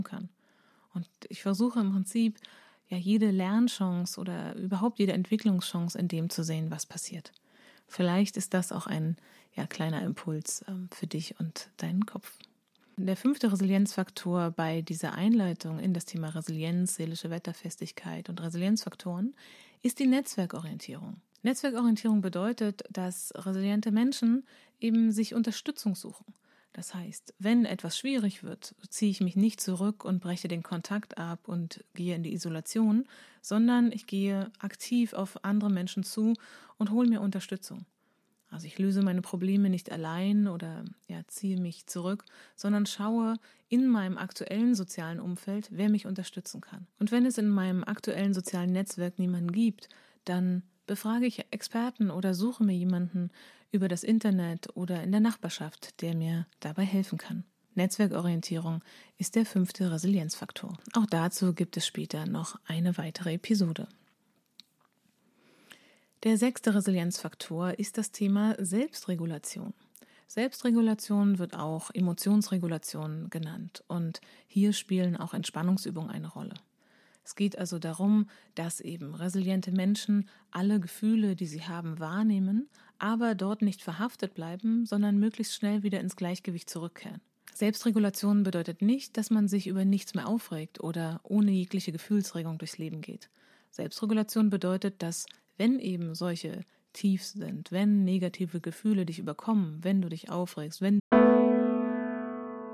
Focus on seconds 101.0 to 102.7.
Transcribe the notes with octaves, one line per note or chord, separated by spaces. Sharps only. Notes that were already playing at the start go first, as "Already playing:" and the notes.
A3 B3